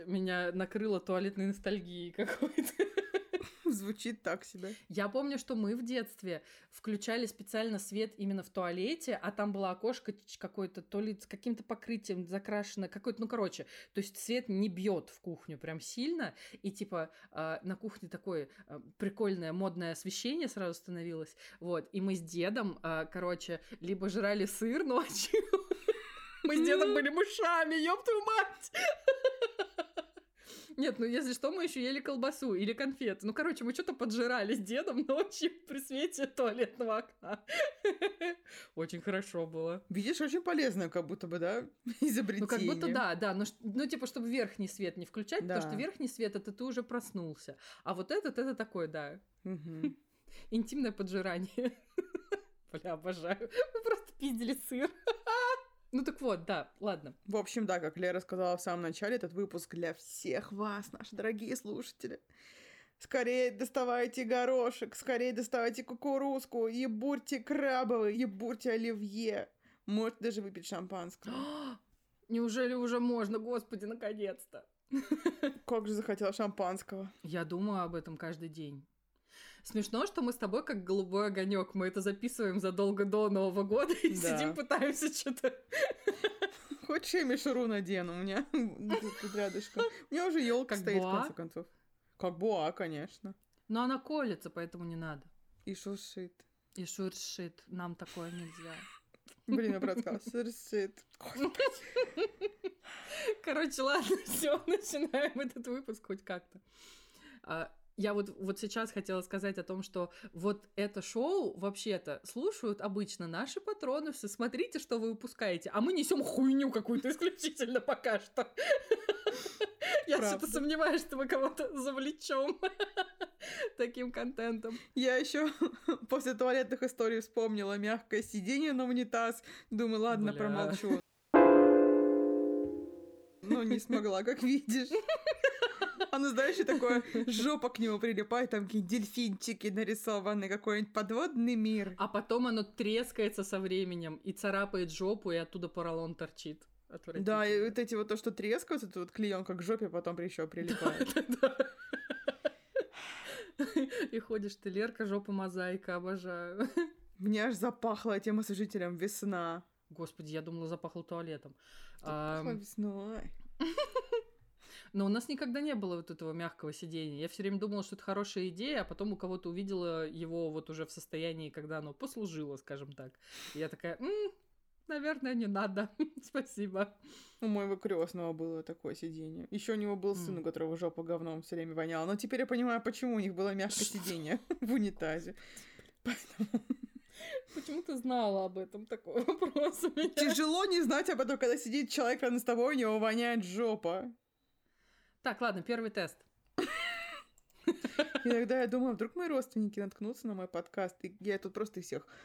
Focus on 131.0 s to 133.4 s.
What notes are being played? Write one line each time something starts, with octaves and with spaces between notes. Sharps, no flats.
D4 E4 F4 G#4 B4 C5